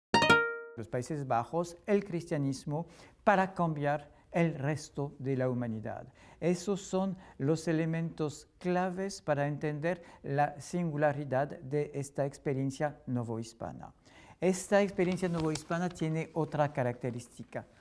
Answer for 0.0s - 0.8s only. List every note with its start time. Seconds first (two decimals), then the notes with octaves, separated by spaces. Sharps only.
0.14 A#5
0.22 D#5
0.30 A#4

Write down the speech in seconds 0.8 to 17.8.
los Países Bajos, el cristianismo para cambiar el resto de la humanidad. Esos son los elementos claves para entender la singularidad de esta experiencia novohispana. Esta experiencia novohispana tiene otra característica